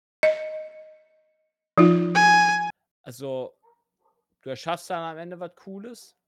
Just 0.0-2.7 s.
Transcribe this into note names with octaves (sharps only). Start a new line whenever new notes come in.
D#5
F3 D#4 F4
G#5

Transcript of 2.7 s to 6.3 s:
Also, du erschaffst dann am Ende was Cooles.